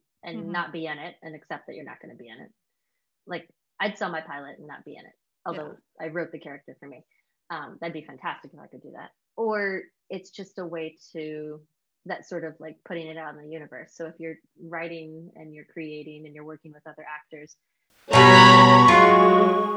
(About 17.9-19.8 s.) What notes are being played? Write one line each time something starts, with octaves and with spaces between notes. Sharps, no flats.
B2 G3 C#5 A#5 B5 C#6
F#3 G#3 F4